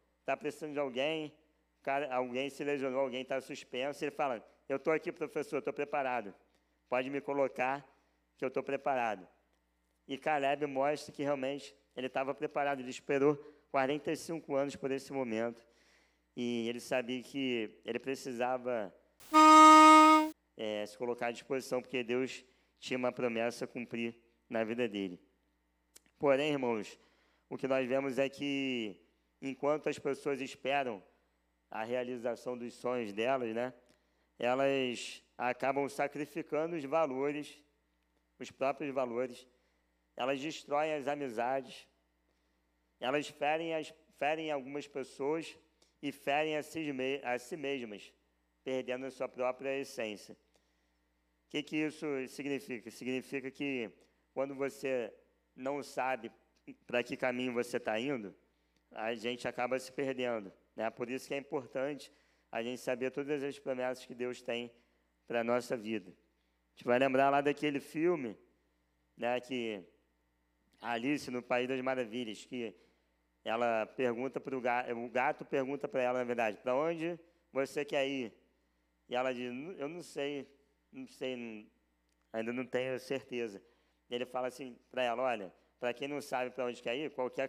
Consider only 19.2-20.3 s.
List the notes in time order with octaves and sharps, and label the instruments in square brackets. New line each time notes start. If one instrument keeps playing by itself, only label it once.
[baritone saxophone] D#4 [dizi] D#6